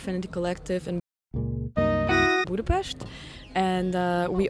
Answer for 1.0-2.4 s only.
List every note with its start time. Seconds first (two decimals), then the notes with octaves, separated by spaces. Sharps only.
1.34 C#2 A#2 G#3
1.77 C2 F#2 A#3 D#4 D#5
2.09 E4 F#4 D#6 A#6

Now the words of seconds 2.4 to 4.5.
Budapest, and uh, we